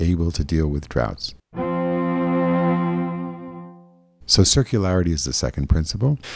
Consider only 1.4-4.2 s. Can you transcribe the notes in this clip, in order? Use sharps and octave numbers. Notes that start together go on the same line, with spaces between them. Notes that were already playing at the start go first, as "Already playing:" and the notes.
F3 C4